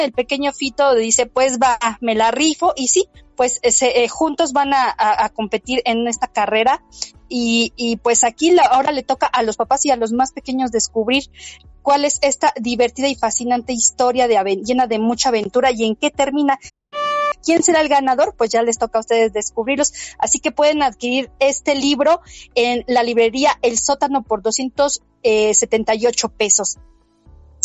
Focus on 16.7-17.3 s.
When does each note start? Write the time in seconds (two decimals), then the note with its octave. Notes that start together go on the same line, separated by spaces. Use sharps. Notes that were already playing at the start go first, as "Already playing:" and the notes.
16.95 D5